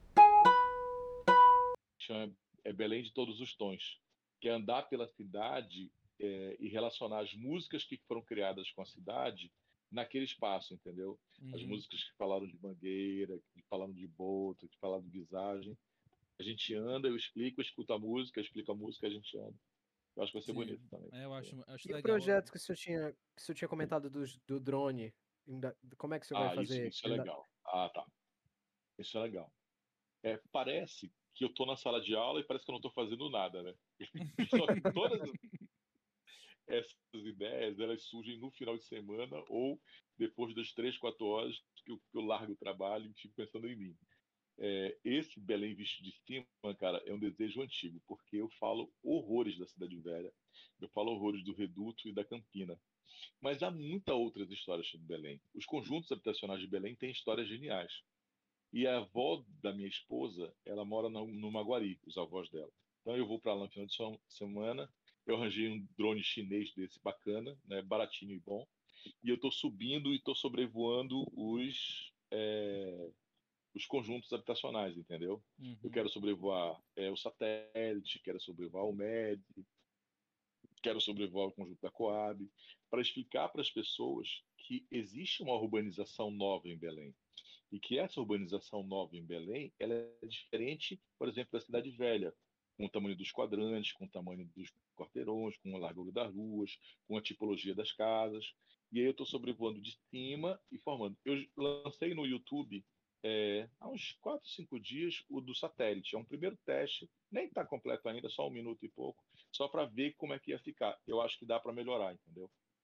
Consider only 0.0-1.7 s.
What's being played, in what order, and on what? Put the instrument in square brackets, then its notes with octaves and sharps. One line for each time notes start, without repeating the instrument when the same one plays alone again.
[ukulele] G#4 G#5
B4 B5
B4 B5